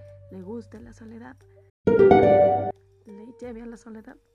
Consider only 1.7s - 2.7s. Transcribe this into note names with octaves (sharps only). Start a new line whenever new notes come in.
A#4
G4
F#5
D5